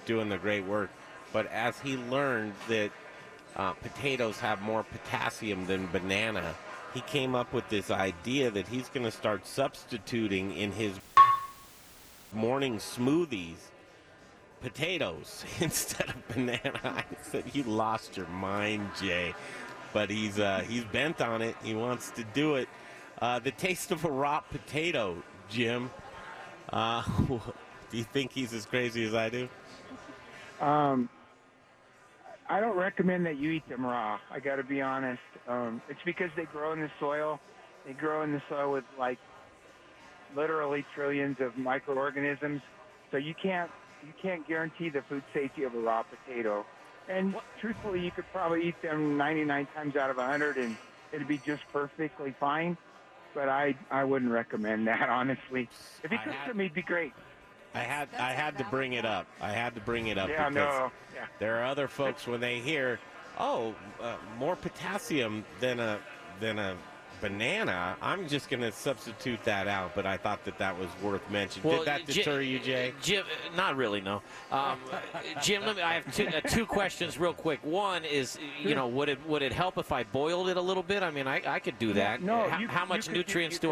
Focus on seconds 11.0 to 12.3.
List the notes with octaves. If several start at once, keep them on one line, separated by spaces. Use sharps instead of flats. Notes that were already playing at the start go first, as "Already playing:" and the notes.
C#6